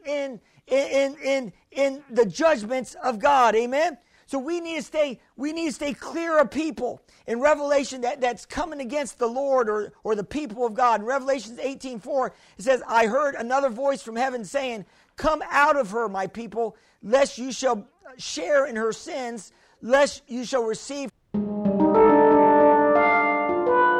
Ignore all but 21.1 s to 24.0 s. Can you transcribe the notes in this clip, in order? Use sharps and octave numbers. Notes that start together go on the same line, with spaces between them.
G#3
G3
D#4
A4
D4
D4
D4
F5
F4
B4